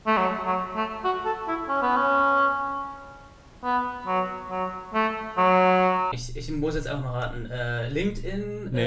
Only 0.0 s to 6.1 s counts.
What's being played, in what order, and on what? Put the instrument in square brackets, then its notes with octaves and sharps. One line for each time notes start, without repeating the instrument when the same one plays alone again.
[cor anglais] A3
F#3
F#3
A3
F#4
A4
E4
C#4
B3
C#4
B3
F#3
F#3
A3
F#3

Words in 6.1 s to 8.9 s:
Ich, ich muss jetzt einfach mal raten. Äh, LinkedIn, Nee.